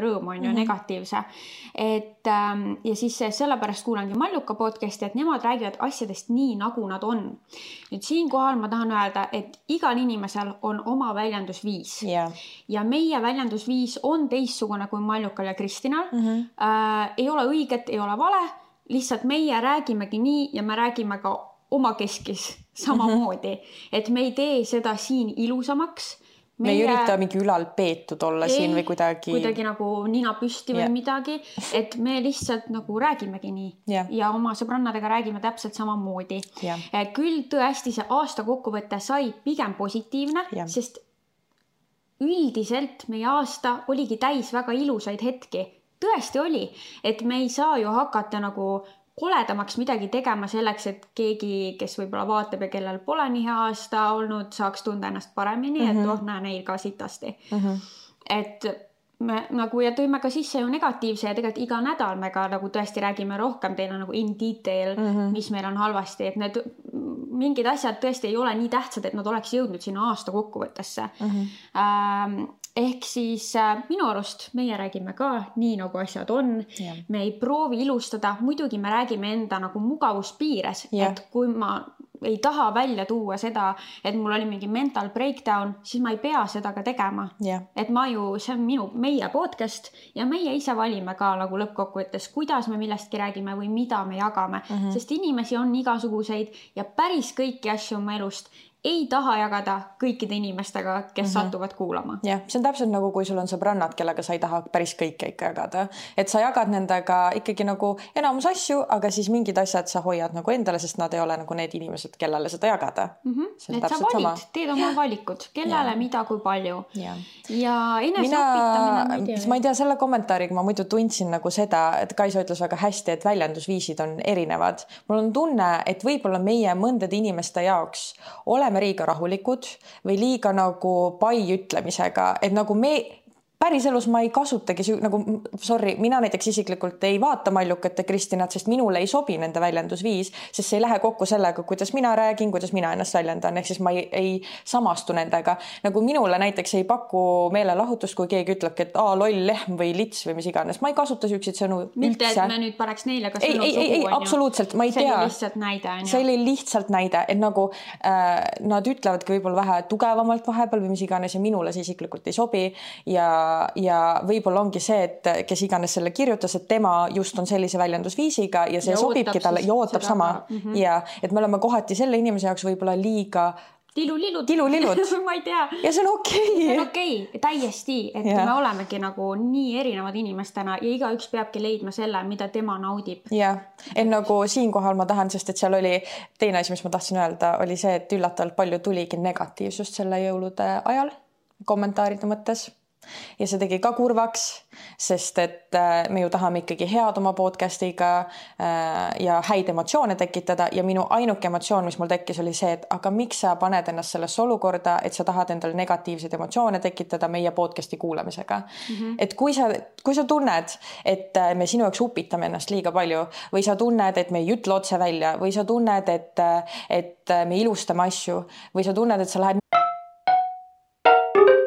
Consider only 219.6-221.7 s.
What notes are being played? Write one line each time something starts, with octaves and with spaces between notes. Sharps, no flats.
F5 E6
F#5
A#4 E5 F#5 A#5
G4 G#4
C5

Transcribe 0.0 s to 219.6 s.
rõõmu, on ju, mhm. negatiivse. et ähm, ja siis sellepärast kuulangi Malluka podcast'i, et nemad räägivad asjadest nii, nagu nad on. nüüd siinkohal ma tahan öelda, et igal inimesel on oma väljendusviis yeah. ja meie väljendusviis on teistsugune kui Mallukal ja Kristinal mm. -hmm. Äh, ei ole õiget, ei ole vale, lihtsalt meie räägimegi nii ja me räägime ka omakeskis samamoodi mm, -hmm. et me ei tee seda siin ilusamaks me ei ürita mingi ülalpeetud olla ei, siin või kuidagi. kuidagi nagu nina püsti või yeah. midagi, et me lihtsalt nagu räägimegi nii yeah. ja oma sõbrannadega räägime täpselt samamoodi yeah.. küll tõesti see aasta kokkuvõte sai pigem positiivne yeah., sest üldiselt meie aasta oligi täis väga ilusaid hetki. tõesti oli, et me ei saa ju hakata nagu koledamaks midagi tegema selleks, et keegi, kes võib-olla vaatab ja kellel pole nii hea aasta olnud, saaks tunda ennast paremini mm, -hmm. et mhm. oh, näe neil ka sitasti mm. -hmm. et me nagu ja tõime ka sisse ju negatiivse ja tegelikult iga nädal me ka nagu tõesti räägime rohkem teile nagu in detail mm, -hmm. mis meil on halvasti, et need mingid asjad tõesti ei ole nii tähtsad, et nad oleks jõudnud sinna aasta kokkuvõttesse mm. -hmm. Ähm, ehk siis äh, minu arust meie räägime ka nii, nagu asjad on. me ei proovi ilustada, muidugi me räägime enda nagu mugavuspiires, et kui ma ei taha välja tuua seda, et mul oli mingi mental breakdown, siis ma ei pea seda ka tegema. Et ma ju, see on minu, meie podcast ja meie ise valime ka nagu lõppkokkuvõttes, kuidas me millestki räägime või mida me jagame. Mm, -hmm. sest inimesi on igasuguseid ja päris kõiki asju oma elust ei taha jagada kõikide inimestega, kes mm -hmm. satuvad kuulama. jah, see on täpselt nagu, kui sul on sõbrannad, kellega sa ei taha päris kõike ikka jagada, et sa jagad nendega ikkagi nagu enamus asju, aga siis mingid asjad sa hoiad nagu endale, sest nad ei ole nagu need inimesed, kellele seda jagada mm. -hmm. et sa valid, teed oma valikud, kellele, mida, kui palju. ja, ja eneseõpetamine, ma ei tea. selle kommentaariga ma muidu tundsin nagu seda, et Kaisa ütles väga hästi, et väljendusviisid on erinevad. mul on tunne, et võib-olla meie mõndade inimeste jaoks oleme oleme liiga rahulikud või liiga nagu pai ütlemisega, et nagu me päriselus ma ei kasutagi nagu sorry, mina näiteks isiklikult ei vaata Mallukat ja Kristinat, sest minule ei sobi nende väljendusviis, sest see ei lähe kokku sellega, kuidas mina räägin, kuidas mina ennast väljendan, ehk siis ma ei, ei samastu nendega. nagu minule näiteks ei paku meelelahutust, kui keegi ütlebki, et aa loll lehm või lits või mis iganes, ma ei kasuta siukseid sõnu mitte, et me nüüd paneks neile ka sõnu ei, ei, ei, absoluutselt, ma ei see tea. see oli lihtsalt näide on ju. see oli lihtsalt näide, et nagu äh, nad ütlevadki võib-olla vähe tugevamalt vahepeal või mis iganes ja minule see isiklikult ei sobi ja ja võib-olla ongi see, et kes iganes selle kirjutas, et tema just on sellise väljendusviisiga ja see ja sobibki talle ja ootab sama mm -hmm. ja et me oleme kohati selle inimese jaoks võib-olla liiga tilulilud. tilulilud ma ei tea. ja see on okei okay.. see on okei okay,, täiesti, et ja. me olemegi nagu nii erinevad inimestena ja igaüks peabki leidma selle, mida tema naudib. jah, et nagu siinkohal ma tahan, sest et seal oli teine asi, mis ma tahtsin öelda, oli see, et üllatavalt palju tuligi negatiivsust selle jõulude ajal kommentaaride mõttes ja see tegi ka kurvaks, sest et äh, me ju tahame ikkagi head oma podcast'iga äh, ja häid emotsioone tekitada ja minu ainuke emotsioon, mis mul tekkis, oli see, et aga miks sa paned ennast sellesse olukorda, et sa tahad endale negatiivseid emotsioone tekitada meie podcast'i kuulamisega mm. -hmm. et kui sa, kui sa tunned, et äh, me sinu jaoks upitame ennast liiga palju või sa tunned, et me ei ütle otse välja või sa tunned, et, et me ilustame asju või sa tunned, et sa lähed